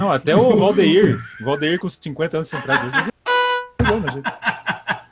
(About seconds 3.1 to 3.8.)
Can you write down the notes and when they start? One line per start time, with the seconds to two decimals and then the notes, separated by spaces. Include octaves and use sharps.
3.26 B4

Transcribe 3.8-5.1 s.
né, gente?